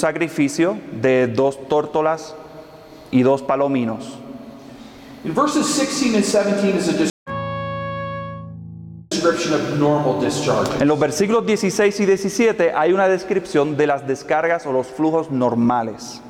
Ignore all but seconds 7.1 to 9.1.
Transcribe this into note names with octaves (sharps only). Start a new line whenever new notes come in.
E2 A2 C#5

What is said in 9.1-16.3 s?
los versículos 16 y 17 hay una descripción de las descargas o los flujos normales.